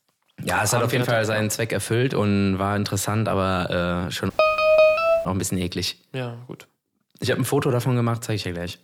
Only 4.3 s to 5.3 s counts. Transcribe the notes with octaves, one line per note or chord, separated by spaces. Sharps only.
D#5
D#5
D#5
E5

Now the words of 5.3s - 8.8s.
auch ein bisschen eklig. ja, gut. Ich habe ein Foto davon gemacht, zeige ich dir gleich.